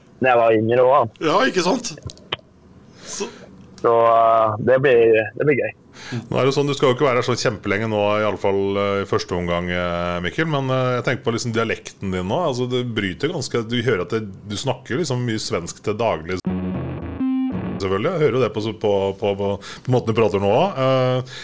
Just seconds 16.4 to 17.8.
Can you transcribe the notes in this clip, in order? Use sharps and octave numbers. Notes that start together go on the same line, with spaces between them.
F2 F#3
E2 C3
A1 E2
C4
D1 A#1 F#2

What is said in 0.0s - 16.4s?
når jeg var yngre òg. Ja, ikke sant? Så Så det blir, det blir gøy. Nå er det sånn, Du skal jo ikke være her så kjempelenge nå, iallfall uh, i første omgang, uh, Mikkel. Men eh, jeg tenker på liksom dialekten din nå. altså Det bryter ganske Du hører at det, du snakker liksom mye svensk til daglig,